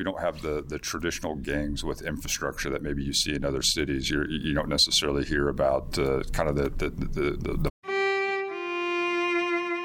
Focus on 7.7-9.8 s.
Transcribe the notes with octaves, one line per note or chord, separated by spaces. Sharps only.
G4
F4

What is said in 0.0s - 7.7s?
we don't have the, the traditional gangs with infrastructure that maybe you see in other cities. You're, you do not necessarily hear about uh, kind of the the, the, the, the,